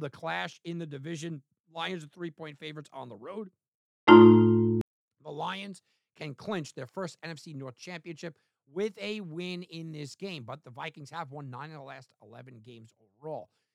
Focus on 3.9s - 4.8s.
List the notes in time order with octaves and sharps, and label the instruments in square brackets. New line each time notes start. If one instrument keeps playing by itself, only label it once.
[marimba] A2 A3 D#4 F4 A#5 C6